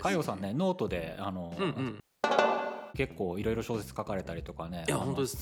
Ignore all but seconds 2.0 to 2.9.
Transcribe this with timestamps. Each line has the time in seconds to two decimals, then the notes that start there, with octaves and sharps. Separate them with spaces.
2.24 D4
2.31 C#4
2.39 D4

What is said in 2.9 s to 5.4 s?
結構いろいろ小説書かれたりとかねいや本当ですね。